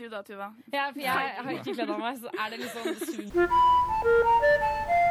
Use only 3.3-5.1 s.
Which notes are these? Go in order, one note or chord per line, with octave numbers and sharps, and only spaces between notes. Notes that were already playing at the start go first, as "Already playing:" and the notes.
F4
B5
A5
A#4
A#5
D5
A5
F5